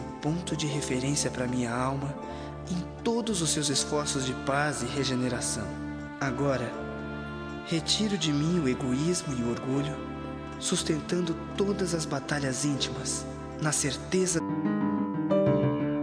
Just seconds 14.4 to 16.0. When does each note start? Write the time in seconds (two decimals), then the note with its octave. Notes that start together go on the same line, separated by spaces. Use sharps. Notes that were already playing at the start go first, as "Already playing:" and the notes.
Already playing: G2
14.49 D#3
14.65 G#3
14.81 G2
14.98 G2
15.14 D#3
15.30 G3 D5
15.46 D2
15.63 D2
15.80 D3